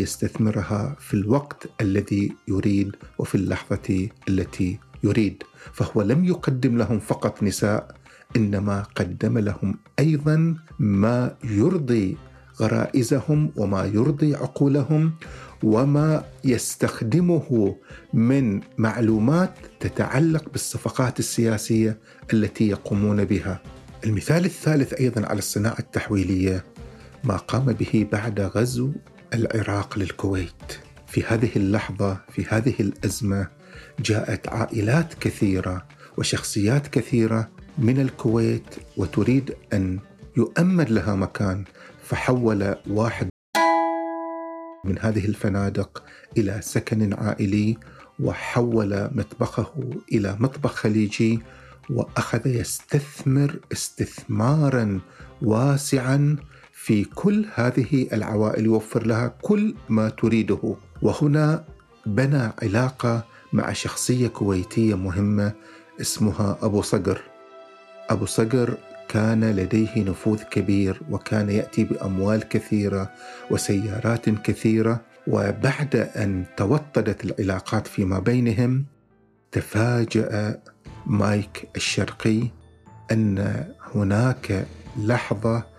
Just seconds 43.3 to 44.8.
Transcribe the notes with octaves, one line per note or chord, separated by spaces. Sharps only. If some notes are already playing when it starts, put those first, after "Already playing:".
E4 G#5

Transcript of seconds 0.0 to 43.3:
يستثمرها في الوقت الذي يريد وفي اللحظة التي يريد. فهو لم يقدم لهم فقط نساء إنما قدم لهم أيضا ما يرضي غرائزهم وما يرضي عقولهم وما يستخدمه من معلومات تتعلق بالصفقات السياسية التي يقومون بها. المثال الثالث أيضا على الصناعة التحويلية ما قام به بعد غزو العراق للكويت. في هذه اللحظة في هذه الأزمة جاءت عائلات كثيرة وشخصيات كثيرة من الكويت وتريد أن يؤمن لها مكان فحول واحد